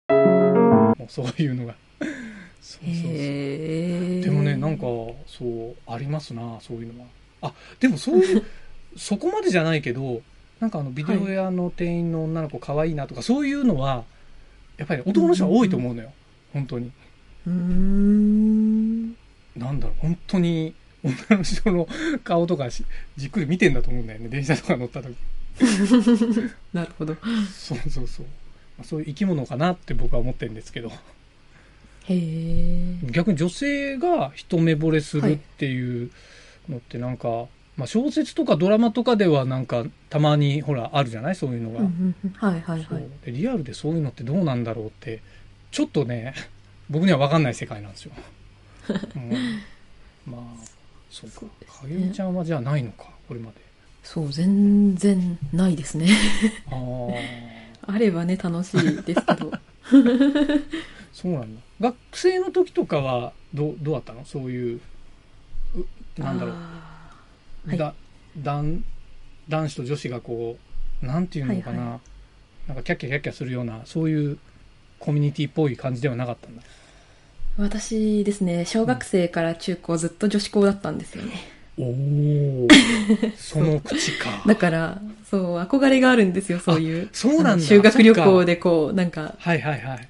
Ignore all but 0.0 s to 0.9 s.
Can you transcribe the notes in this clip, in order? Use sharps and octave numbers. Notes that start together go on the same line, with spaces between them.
C#3 E5
F#3
C#3
A#3
A2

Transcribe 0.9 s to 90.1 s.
もうそういうのが。そうそうそう。へー。でもね、なんか、そう、ありますな、そういうのは。あ、でもそういう、そこまでじゃないけど、なんかあのビデオ屋の店員の女の子可愛いなとか、そういうのはやっぱり男の人は多いと思うのよ、本当に。うーん。なんだろう。本当に女の人の顔とかしじっくり見てんだと思うんだよね。電車とか乗った時。なるほど。そうそうそう、まあそういう生き物かなって僕は思ってるんですけど。へえ。逆に女性が一目惚れするっていうのってなんか、まあ、小説とかドラマとかではなんかたまにほらあるじゃない？そういうのが、うんうんうん。はいはいはい。でリアルでそういうのってどうなんだろうって。ちょっとね僕には分かんない世界なんですよ、うん、まあそうか。影美ちゃんはじゃあないのか？これまで。そう、全然ないですね。ああ あればね、楽しいですけど。そうなんだ。学生の時とかはどうどうだったの？そういううなんだろうはい。だ男男子と女子がこうなんていうのかな、はい。なんかキャッキャキャッキャするようなそういうコミュニティっぽい感じではなかったんだ。私ですね、小学生から中高ずっと女子校だったんですよね。おおその口か。だから、そう、憧れがあるんですよ、そういう。そうなんだ。修学旅行でこう、なんか、はいはいはい。